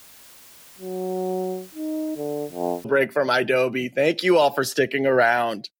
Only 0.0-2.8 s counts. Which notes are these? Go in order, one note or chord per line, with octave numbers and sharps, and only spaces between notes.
F#3
D#4
D3
F2